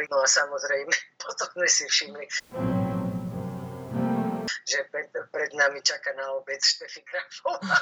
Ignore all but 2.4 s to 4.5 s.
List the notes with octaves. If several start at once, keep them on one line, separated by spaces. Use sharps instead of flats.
A1 G#2 B2 F3 F#3 C4
B2
F#2 C3
C3 F3 G3 A3 A#3